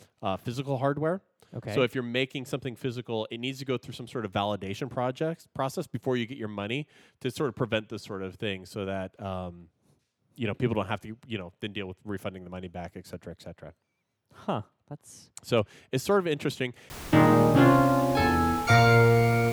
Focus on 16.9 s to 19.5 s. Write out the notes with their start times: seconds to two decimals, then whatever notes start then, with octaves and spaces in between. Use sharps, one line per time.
17.13 A#2 D#3 G3 G#3 D4 D#4
17.55 C3 C#4 D4 F4
18.15 E2 A4 G#5
18.67 A#2 A#4 F5 D6 F6 C#7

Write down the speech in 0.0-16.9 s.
uh, physical hardware. Okay. So if you're making something physical, it needs to go through some sort of validation project process before you get your money to sort of prevent this sort of thing, so that um, you know people don't have to you know then deal with refunding the money back, et cetera, et cetera. Huh. That's So it's sort of interesting,